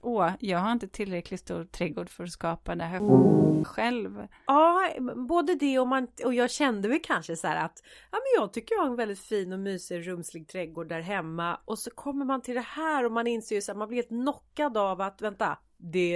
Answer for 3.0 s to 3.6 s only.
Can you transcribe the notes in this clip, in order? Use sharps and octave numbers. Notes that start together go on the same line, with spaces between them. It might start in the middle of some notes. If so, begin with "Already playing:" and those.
Already playing: G#3
C3 F#3
D#3
D#3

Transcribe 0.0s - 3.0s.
åh, jag har inte tillräckligt stor trädgård för att skapa det här